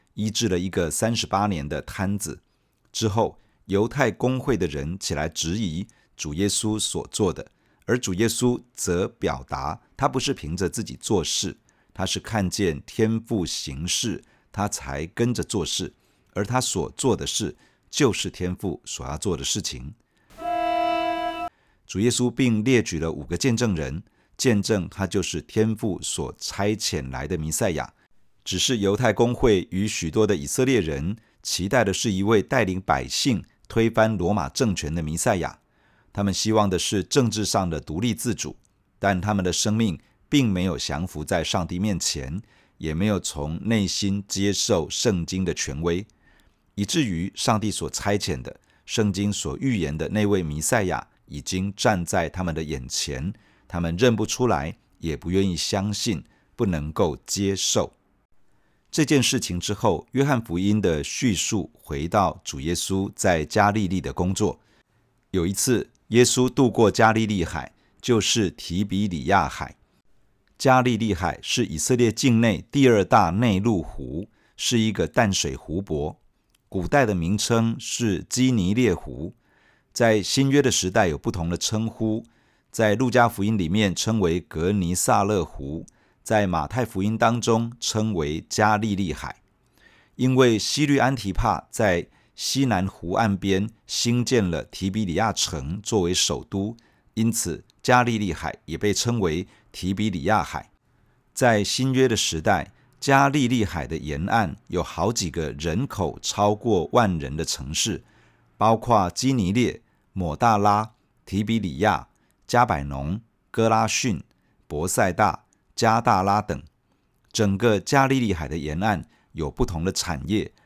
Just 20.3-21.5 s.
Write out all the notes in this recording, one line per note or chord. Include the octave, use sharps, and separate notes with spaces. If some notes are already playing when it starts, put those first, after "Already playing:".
E4 F5